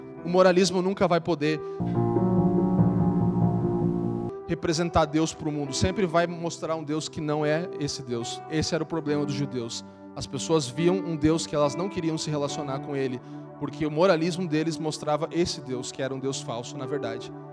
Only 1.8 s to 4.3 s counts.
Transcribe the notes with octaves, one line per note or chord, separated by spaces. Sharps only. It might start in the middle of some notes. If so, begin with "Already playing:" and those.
Already playing: A#1
A#2
F#3
A#1
F#3
A#1
A#1
A#1
A#1
A#2
A#1
A#2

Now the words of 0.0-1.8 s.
O moralismo nunca vai poder